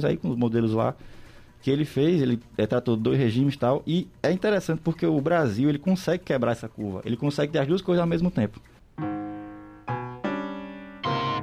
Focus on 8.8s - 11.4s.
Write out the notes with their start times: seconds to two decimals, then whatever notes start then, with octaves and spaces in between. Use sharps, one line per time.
8.98 G#2 D#3
9.88 B2 G#5
10.24 G3 C#4 D4
11.05 C#2 G#2 C3 A#3 C6